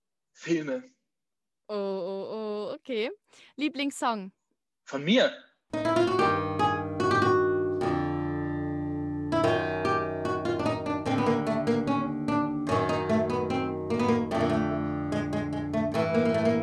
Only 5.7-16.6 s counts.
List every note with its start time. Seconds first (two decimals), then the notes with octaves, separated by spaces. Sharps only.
5.73 D#4
5.85 E4
5.96 F4
6.07 F#4
6.19 G2 D#3 G4
6.59 G#4
7.00 F#4
7.11 G4
7.22 F#4
7.81 F2 D3
9.32 E4
9.44 F#2 D#3 F4
9.85 G4
10.25 F#4
10.45 F4
10.59 D4
10.66 D#4
10.86 D4
11.06 D#2 D3 C4
11.18 B3
11.26 A#3
11.47 A3
11.67 A#3
11.87 C#4
12.28 D4
12.69 F#2 D#3 C#4
12.89 D#4
13.09 A3
13.30 B3
13.50 C4
13.90 A#3
13.99 B3
14.08 A#3
14.31 F2 D3 A3
14.41 A#3
14.50 A3
15.12 G#3
15.33 G#3
15.53 G#3
15.73 A3
15.94 G2 E3 A3
16.14 A#3
16.25 A#3
16.34 A3
16.45 A#3